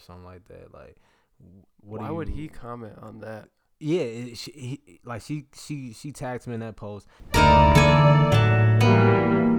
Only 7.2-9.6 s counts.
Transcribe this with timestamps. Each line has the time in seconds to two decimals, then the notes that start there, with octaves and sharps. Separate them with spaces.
7.34 F#1 D2 D#4 E4 A#4 D5
7.75 D3 E3 A#3 A4 G#5
8.32 A2 F#3 A5
8.81 E3 G3 A#3 B3